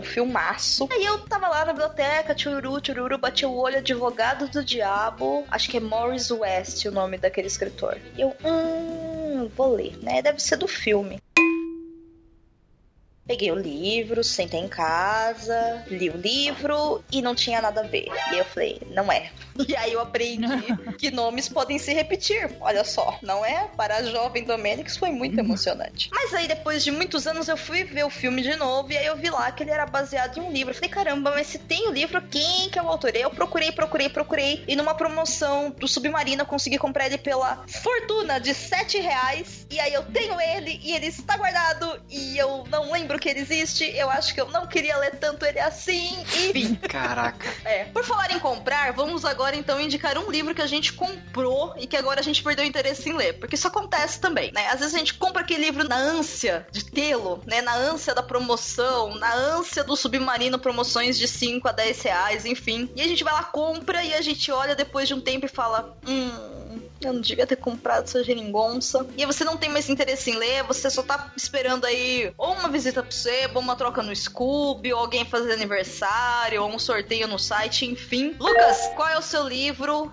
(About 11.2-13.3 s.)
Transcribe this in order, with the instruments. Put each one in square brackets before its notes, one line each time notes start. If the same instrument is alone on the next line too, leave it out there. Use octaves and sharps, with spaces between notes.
[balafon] E4 [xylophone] D#7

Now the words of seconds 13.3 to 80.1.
Peguei o livro, sentei em casa, li o livro e não tinha nada a ver. E eu falei, não é. E aí eu aprendi que nomes podem se repetir. Olha só, não é? Para a jovem Domênicos foi muito emocionante. Mas aí depois de muitos anos eu fui ver o filme de novo e aí eu vi lá que ele era baseado em um livro. Eu falei, caramba, mas se tem o livro, quem que é o autor? Eu procurei, procurei, procurei. E numa promoção do Submarino eu consegui comprar ele pela fortuna de 7 reais. E aí eu tenho ele e ele está guardado. E eu não lembro que ele existe. Eu acho que eu não queria ler tanto ele assim. Enfim. Caraca. É. Por falar em comprar, vamos agora então indicar um livro que a gente comprou e que agora a gente perdeu interesse em ler. Porque isso acontece também, né? Às vezes a gente compra aquele livro na ânsia de tê-lo, né? Na ânsia da promoção, na ânsia do submarino promoções de 5 a 10 reais, enfim. E a gente vai lá, compra e a gente olha depois de um tempo e fala: Hum, eu não devia ter comprado essa geringonça. E você não tem mais interesse em ler, você só tá esperando aí ou uma visita pro sebo, ou uma troca no Scooby, ou alguém fazer aniversário, ou um sorteio no site, enfim. Lucas, qual é o seu livro?